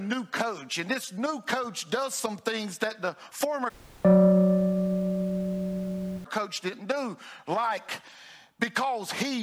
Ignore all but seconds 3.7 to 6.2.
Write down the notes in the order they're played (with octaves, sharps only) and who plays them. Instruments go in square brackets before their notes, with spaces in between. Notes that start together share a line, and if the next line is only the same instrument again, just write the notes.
[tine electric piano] F#3 D5